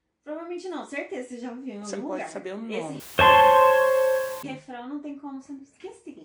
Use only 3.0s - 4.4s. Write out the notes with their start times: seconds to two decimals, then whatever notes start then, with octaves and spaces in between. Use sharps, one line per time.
3.19 C5 C#5 A5 C6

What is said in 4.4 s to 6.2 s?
refrão não tem como você não esquecer.